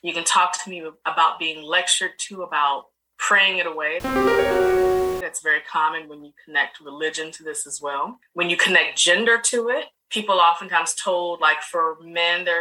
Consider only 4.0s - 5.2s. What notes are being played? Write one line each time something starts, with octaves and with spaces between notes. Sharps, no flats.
C4
G4
A#4
C#5
F#4